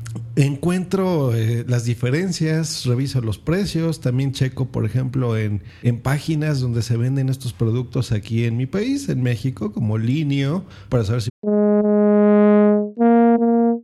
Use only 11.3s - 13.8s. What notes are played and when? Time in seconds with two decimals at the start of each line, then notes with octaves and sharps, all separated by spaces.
11.44 G#3
11.83 G#3
12.99 A#3
13.38 A#3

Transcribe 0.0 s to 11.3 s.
encuentro eh, las diferencias, reviso los precios, también checo, por ejemplo, en, en, páginas donde se venden estos productos aquí en mi país, en México, como Linio, para saber si